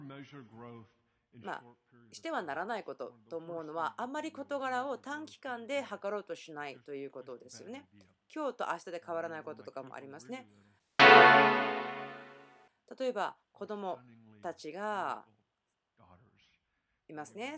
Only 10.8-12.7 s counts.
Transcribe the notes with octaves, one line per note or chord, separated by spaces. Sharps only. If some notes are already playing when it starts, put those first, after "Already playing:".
C#3 A3 B3 F4 F#4 A4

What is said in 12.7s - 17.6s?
例えば、子供たちがいますね。